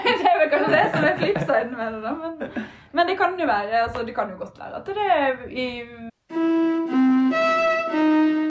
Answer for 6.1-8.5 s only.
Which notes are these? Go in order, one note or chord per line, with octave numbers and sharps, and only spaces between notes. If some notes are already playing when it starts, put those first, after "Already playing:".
E4
C4
E5
D#4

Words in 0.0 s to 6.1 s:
det er vel kanskje det som er flipsiden med det, da. Men, men det kan jo være altså det kan jo godt være at det